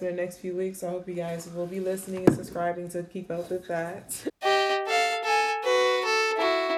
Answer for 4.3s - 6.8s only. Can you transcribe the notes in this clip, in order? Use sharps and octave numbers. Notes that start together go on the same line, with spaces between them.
G4 D#5
A4 F5
A4 G#5
F#4 B4
A4
E4 F#4